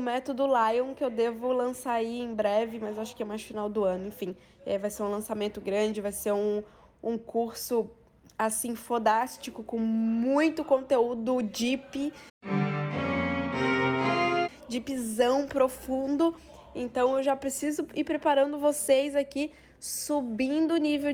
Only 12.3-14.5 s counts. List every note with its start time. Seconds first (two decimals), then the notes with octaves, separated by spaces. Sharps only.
12.42 D3 G3
12.89 F2 A#3 C#4
13.51 C3 A#4
13.97 F4 G#4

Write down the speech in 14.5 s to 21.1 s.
deepzão profundo. Então eu já preciso ir preparando vocês aqui subindo o nível